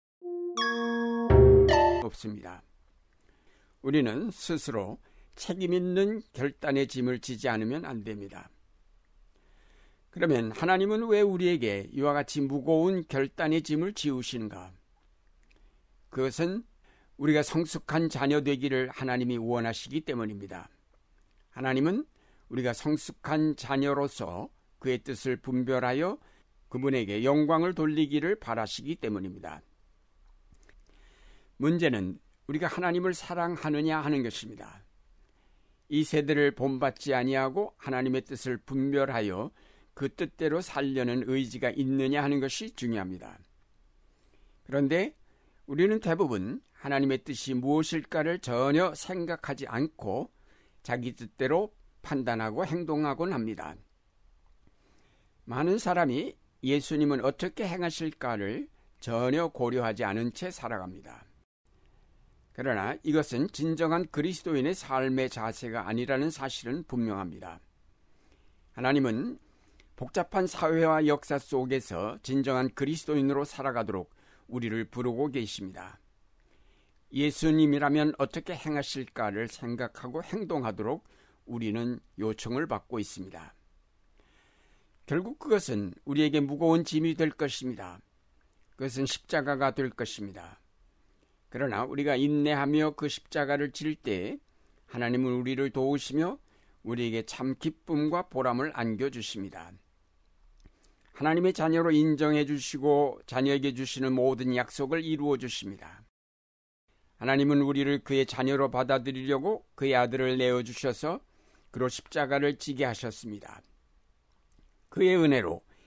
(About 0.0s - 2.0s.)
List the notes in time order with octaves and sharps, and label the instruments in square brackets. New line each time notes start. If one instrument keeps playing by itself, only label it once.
[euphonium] F4
[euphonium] A#3 [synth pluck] C#6 G#6
[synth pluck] D2 G#2 B2 [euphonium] G4
[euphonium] F4 [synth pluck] D5 D#5 A5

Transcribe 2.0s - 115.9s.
없습니다. 우리는 스스로 책임 있는 결단의 짐을 지지 않으면 안 됩니다. 그러면 하나님은 왜 우리에게 이와 같이 무거운 결단의 짐을 지우시는가? 그것은 우리가 성숙한 자녀 되기를 하나님이 원하시기 때문입니다. 하나님은 우리가 성숙한 자녀로서 그의 뜻을 분별하여 그분에게 영광을 돌리기를 바라시기 때문입니다. 문제는 우리가 하나님을 사랑하느냐 하는 것입니다. 이 세대를 본받지 아니하고 하나님의 뜻을 분별하여 그 뜻대로 살려는 의지가 있느냐 하는 것이 중요합니다. 그런데 우리는 대부분 하나님의 뜻이 무엇일까를 전혀 생각하지 않고 자기 뜻대로 판단하고 행동하곤 합니다. 많은 사람이 예수님은 어떻게 행하실까를 전혀 고려하지 않은 채 살아갑니다. 그러나 이것은 진정한 그리스도인의 삶의 자세가 아니라는 사실은 분명합니다. 하나님은 복잡한 사회와 역사 속에서 진정한 그리스도인으로 살아가도록 우리를 부르고 계십니다. 예수님이라면 어떻게 행하실까를 생각하고 행동하도록 우리는 요청을 받고 있습니다. 결국 그것은 우리에게 무거운 짐이 될 것입니다. 그것은 십자가가 될 것입니다. 그러나 우리가 인내하며 그 십자가를 질때 하나님은 우리를 도우시며 우리에게 참 기쁨과 보람을 안겨주십니다. 하나님의 자녀로 인정해 주시고 자녀에게 주시는 모든 약속을 이루어 주십니다. 하나님은 우리를 그의 자녀로 받아들이려고 그의 아들을 내어 주셔서 그로 십자가를 지게 하셨습니다. 그의 은혜로